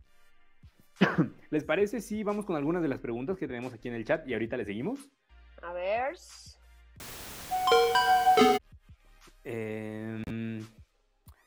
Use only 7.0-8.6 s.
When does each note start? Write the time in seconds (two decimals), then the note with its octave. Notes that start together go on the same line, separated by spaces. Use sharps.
7.51 F#5
7.67 A#4 C6
7.95 B5 G6
8.37 B3 G#4 A4